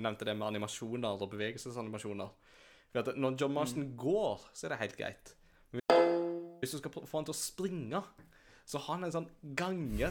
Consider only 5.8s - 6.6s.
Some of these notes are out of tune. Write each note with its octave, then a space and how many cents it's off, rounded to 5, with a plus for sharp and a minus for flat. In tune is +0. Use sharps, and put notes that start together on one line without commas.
F3 -35